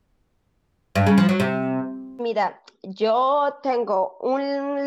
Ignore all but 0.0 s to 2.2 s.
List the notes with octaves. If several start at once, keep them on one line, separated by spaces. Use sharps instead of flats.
G2
C#3
F3
F#3
C3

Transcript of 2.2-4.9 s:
mira, yo tengo un